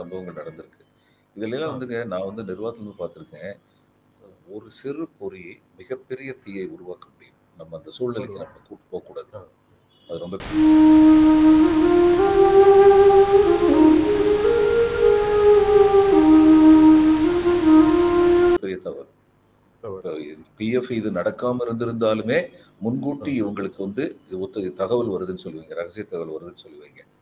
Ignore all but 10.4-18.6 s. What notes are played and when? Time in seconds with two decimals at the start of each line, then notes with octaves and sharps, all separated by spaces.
10.50 D#4
11.63 F4
11.72 D#4
11.81 F4
12.19 G4
13.31 G#4
13.45 F4
13.59 F4
13.69 C#4
13.73 D#4
14.06 G#4
14.19 G4
14.25 G#4
14.44 A#4
15.00 G#4
15.56 G4
16.12 D#4
17.24 F4
17.43 F4
17.62 D#4
17.81 F4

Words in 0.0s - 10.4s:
சம்பவங்கள் நடந்திருக்கு. இதுல எல்லாம் வந்துங்க நான் வந்து நிர்வாகத்துல பார்த்துருக்கேன். ஒரு சிறு பொறி மிகப்பெரிய தீயை உருவாக்க முடியும். நம்ம அந்த சூழ்நிலைக்கு நம்ம கூட்டு போகக்கூடாது. அது ரொம்ப